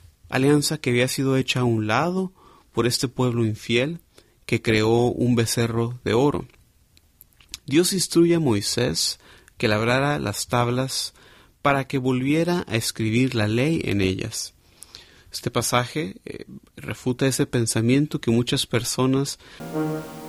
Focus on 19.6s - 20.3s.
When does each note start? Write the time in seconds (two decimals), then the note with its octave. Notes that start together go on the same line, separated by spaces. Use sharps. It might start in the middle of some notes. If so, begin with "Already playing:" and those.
Already playing: E3 A#3 C#4 G4 A#4
19.73 D#3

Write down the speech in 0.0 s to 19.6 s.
alianza que había sido hecha a un lado por este pueblo infiel que creó un becerro de oro. Dios instruye a Moisés que labrara las tablas para que volviera a escribir la ley en ellas. Este pasaje eh, refuta ese pensamiento que muchas personas